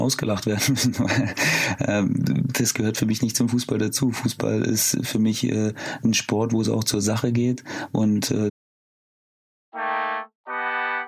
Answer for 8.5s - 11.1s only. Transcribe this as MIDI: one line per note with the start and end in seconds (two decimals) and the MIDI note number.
9.75 10.20 57
9.75 10.20 58
9.75 10.20 63
9.75 10.20 79
10.49 11.02 59
10.49 11.02 67
10.49 11.02 75
10.49 11.02 78
10.49 11.02 81
10.49 11.02 83